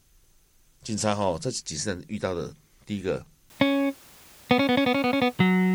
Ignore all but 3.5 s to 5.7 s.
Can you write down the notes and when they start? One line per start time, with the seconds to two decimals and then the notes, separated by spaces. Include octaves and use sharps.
3.61 C#4
4.51 B3
4.59 C#4
4.69 B3
4.77 C#4
4.86 B3
4.94 C#4
5.04 B3
5.13 C#4
5.22 B3
5.40 F#3